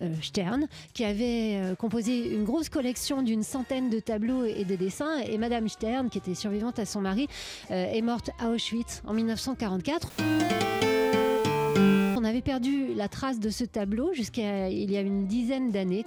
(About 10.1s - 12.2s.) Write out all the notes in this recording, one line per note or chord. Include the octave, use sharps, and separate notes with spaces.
A2 D#4
F4
A3
G4
C4 A4
A3
D3
G3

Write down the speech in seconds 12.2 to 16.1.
On avait perdu la trace de ce tableau jusqu'à il y a une dizaine d'années,